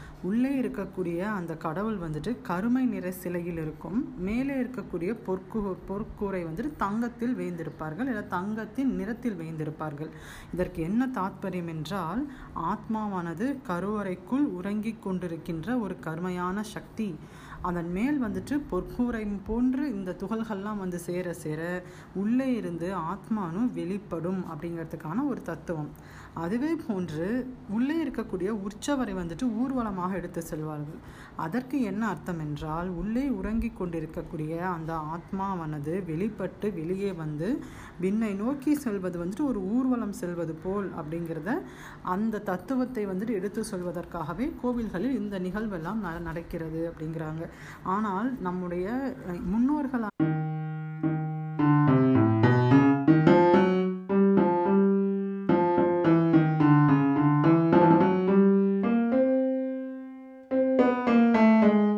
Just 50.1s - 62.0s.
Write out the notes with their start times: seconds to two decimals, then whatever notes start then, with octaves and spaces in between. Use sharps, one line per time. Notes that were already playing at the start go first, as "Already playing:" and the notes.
50.20 D#3
51.03 D#3
51.59 D3
51.87 C3
52.15 A2
52.43 B2
52.71 C#3
53.08 D#3
53.27 F3
53.54 F#3
54.09 G3
54.37 F3
54.65 G3
55.49 F3
55.78 F3
56.04 E3
56.33 D#3
56.60 D3
56.88 C#3
57.16 D3
57.44 E3
57.73 F3
57.81 E3
57.90 F3
58.00 F#3
58.28 G3
58.83 A#3
59.12 C4
60.51 C4
60.79 B3
61.07 A#3
61.34 A3
61.62 G#3